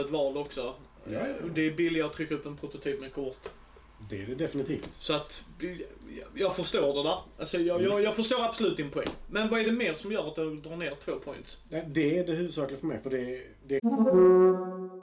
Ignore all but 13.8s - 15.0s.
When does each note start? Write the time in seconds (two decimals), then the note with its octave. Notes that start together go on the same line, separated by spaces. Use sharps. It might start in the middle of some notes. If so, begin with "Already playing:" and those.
13.83 A#3
13.90 C#4
13.97 A3
14.04 C4
14.11 F#3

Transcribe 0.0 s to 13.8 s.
ett val också. Ja, ja. Det är billigare att trycka upp en prototyp med kort. Det är det definitivt. Så att, jag- förstår det där. Alltså jag, jag, jag förstår absolut din poäng. Men vad är det mer som gör att du drar ner två points? Det är det huvudsakliga för mig. För det, det